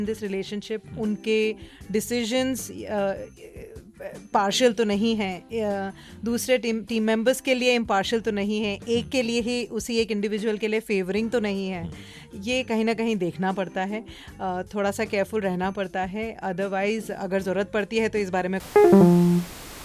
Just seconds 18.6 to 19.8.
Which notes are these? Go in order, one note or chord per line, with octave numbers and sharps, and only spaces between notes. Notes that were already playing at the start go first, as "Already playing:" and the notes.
G#4
F4
G3
F3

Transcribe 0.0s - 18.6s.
दिस रिलेशनशिप उनके डिसीजंस पार्शल तो नहीं है। दूसरे टीम टीम मेंबर्स के लिए इम्पार्शल तो नहीं है। एक के लिए ही उसी एक इंडिविजुअल के लिए फेवरिंग तो नहीं है। ये कहीं ना कहीं देखना पड़ता है। थोड़ा सा केयरफुल रहना पड़ता है। अदरवाइज़ अगर ज़रूरत पड़ती है तो इस बारे में